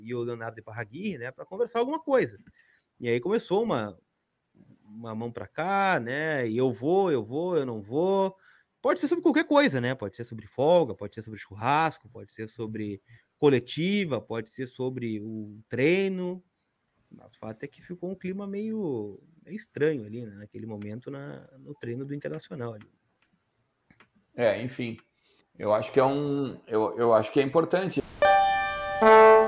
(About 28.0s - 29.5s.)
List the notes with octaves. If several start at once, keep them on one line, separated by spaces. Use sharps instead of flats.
D5 G5
A3